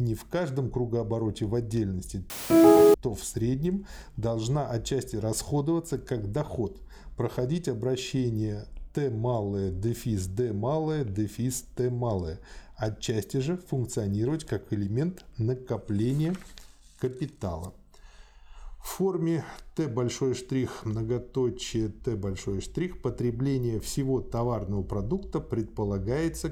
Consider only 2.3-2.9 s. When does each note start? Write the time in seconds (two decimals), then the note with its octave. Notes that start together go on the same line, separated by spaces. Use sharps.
2.50 E4
2.64 G#4
2.77 G#4